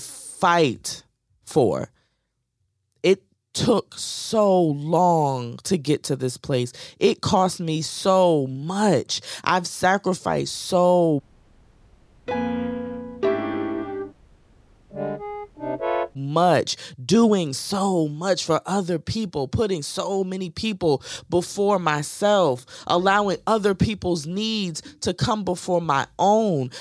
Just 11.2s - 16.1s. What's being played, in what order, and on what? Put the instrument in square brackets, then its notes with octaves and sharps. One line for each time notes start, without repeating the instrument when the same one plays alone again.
[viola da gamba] F2 A#3 [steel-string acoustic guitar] B4 G#5
[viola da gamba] G#2 C#4 D4 [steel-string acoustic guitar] A3 E4 [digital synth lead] G4
[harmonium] D3 G3 G#3
G#4
C3 D4 D#4
F4 A4 B4 C#5 E5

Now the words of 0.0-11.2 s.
fight for. Took so long to get to this place. It cost me so much. I've sacrificed so